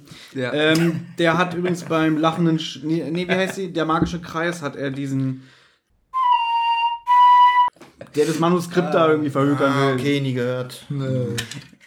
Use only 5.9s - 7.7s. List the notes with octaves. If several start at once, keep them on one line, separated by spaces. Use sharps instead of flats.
C6
B5
A#5
B5